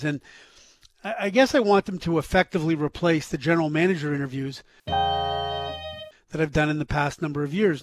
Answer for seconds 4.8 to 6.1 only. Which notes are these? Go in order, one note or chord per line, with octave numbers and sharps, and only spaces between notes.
E2 C#3 D#5 G5